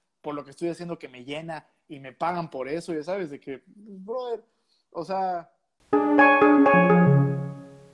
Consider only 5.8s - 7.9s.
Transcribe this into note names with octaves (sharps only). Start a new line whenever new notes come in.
D4 G#4
C#5 G#5 C#6
D4 G#4
C#4
C#5 G#5 C#6
F3
F3 G#4
C#3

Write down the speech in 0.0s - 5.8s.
por lo que estoy haciendo que me llena y me pagan por eso, ya sabes, de que, brother, o sea,